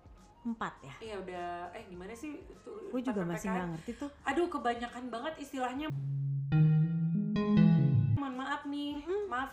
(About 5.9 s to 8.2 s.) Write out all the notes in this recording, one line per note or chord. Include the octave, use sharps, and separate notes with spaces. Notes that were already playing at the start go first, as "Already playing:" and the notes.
Already playing: C#3
D#3
E3
G#3
G#3
E3
C#3
A2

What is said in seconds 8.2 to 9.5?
mohon maaf nih. Maaf